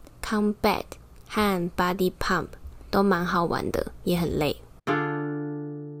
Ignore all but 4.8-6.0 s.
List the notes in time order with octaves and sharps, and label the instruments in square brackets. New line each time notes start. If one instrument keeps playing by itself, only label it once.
[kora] D3 D4 F4 G#4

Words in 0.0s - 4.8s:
Combat 和 Body Pump，都蛮好玩的，也很累。